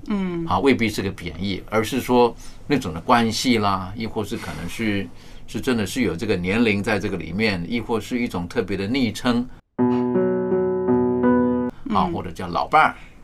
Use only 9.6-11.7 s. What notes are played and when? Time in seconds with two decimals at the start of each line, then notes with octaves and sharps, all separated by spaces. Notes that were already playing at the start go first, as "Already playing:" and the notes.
9.79 B2
10.15 F#3
10.51 F#3
10.88 B2
11.23 B3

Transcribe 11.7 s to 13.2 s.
啊，嗯或者叫老伴儿